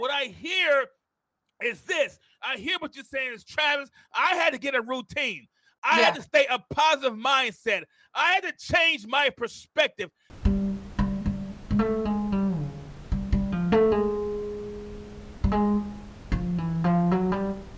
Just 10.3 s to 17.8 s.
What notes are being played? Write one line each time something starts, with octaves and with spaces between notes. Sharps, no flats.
G3
G3
G3
G#3
A3
G#3
G3
C#3
G3
G3
F3
A3
G#3
G3
G#3
F3
E3
F3
F#3
G3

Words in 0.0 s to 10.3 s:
what I hear is this. I hear what you're saying is Travis, I had to get a routine. I yeah. had to stay a positive mindset. I had to change my perspective.